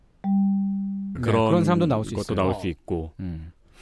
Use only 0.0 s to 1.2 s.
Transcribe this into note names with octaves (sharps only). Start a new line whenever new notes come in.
G3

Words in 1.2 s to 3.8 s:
네, 그런, 그런 사람도 나올 수 것도 있어요. 나올 어. 수 있고. 음.